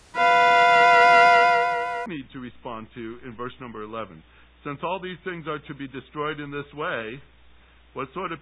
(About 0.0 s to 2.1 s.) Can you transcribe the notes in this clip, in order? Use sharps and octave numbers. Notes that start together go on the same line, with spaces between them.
B4 F5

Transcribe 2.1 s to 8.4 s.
need to respond to in verse number 11 since all these things are to be destroyed in this way, what sort of